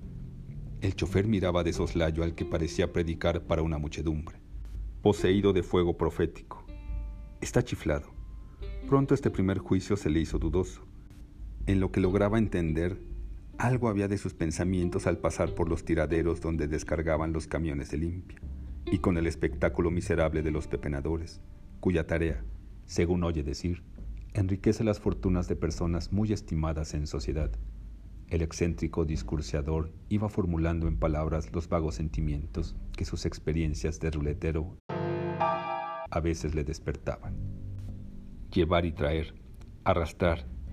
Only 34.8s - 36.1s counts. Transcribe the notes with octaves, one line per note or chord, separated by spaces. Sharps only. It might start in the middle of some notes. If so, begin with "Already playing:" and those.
G1 F3
E5 G5 G#5 A#5 D6